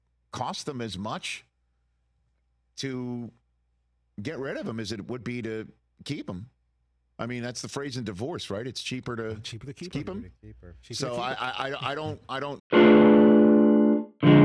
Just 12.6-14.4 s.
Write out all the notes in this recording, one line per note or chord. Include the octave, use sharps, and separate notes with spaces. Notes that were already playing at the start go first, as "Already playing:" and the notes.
A3 D4 F4 G#4 B4
D3 F3 G#3